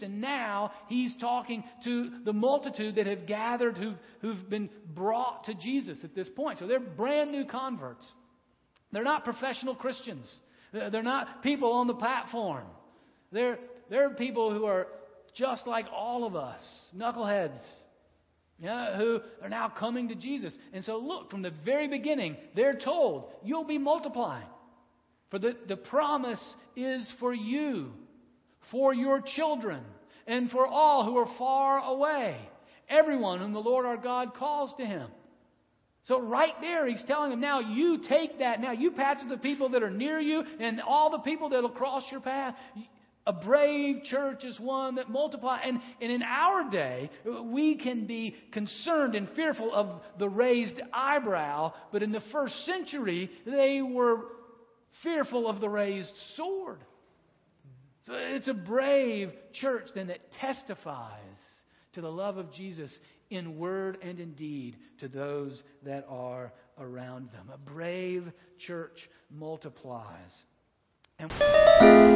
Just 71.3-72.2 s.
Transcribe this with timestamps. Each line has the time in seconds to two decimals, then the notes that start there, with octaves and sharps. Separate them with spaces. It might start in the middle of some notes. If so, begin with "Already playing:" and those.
71.41 D5
71.54 D#5
71.67 E5
71.80 A3 C4 F4 G#4 F5